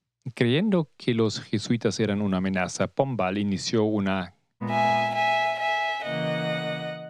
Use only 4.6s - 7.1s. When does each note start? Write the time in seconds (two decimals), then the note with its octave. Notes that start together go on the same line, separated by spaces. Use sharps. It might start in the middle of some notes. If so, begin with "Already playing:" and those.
Already playing: A#2 G#3 B3
4.70 E5 G#5
5.14 E5 G#5
5.59 E5 G#5
6.04 C#3 E3 A#3 D#5 F#5